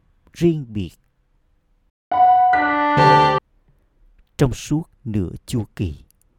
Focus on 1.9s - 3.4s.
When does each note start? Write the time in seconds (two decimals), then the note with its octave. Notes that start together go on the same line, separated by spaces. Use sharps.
2.11 F#5 B5
2.53 D4 F#6 B6
2.97 D2 G4 C5 A5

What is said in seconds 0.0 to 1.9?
riêng biệt.